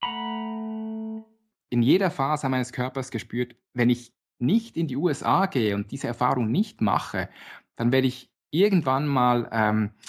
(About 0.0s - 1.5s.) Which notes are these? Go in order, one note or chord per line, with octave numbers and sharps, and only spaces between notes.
A3 F#5 A#5 B5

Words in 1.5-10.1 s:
in jeder Phase meines Körpers gespürt, wenn ich nicht in die USA gehe und diese Erfahrung nicht mache, dann werde ich irgendwann mal, ähm,